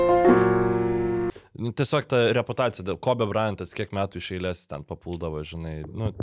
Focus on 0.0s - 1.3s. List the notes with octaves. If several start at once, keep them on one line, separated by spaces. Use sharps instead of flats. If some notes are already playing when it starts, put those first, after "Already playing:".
Already playing: A#2 F3 C5
F4
A#2 F#3 F#4